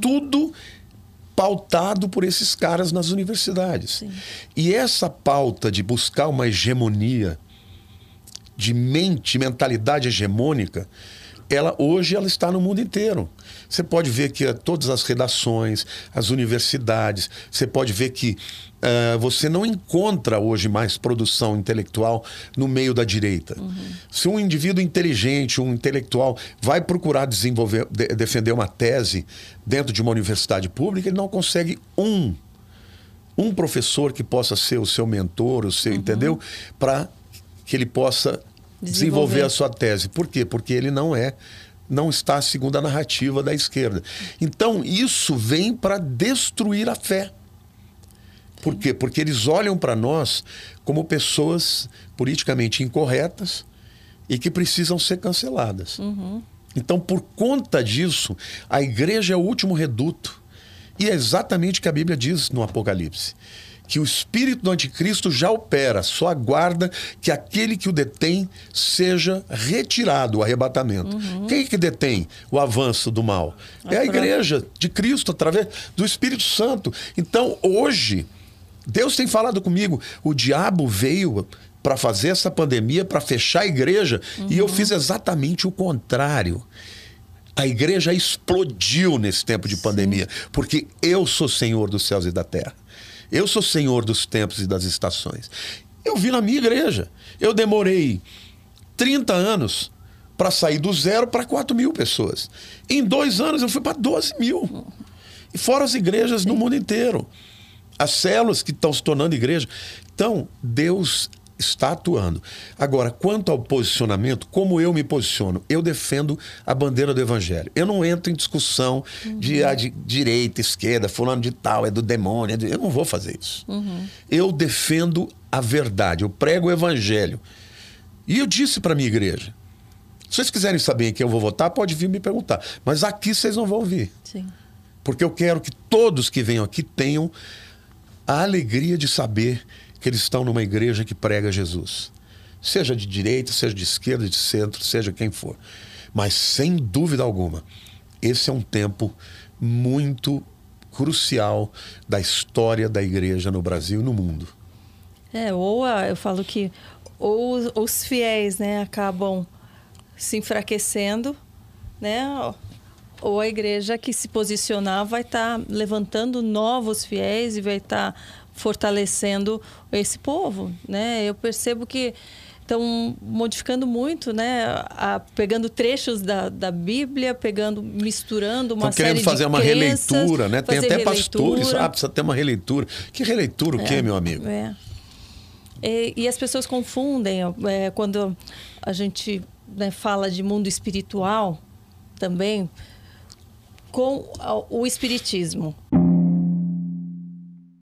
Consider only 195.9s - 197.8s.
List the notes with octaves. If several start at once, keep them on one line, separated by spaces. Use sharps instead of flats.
F3 C4 D4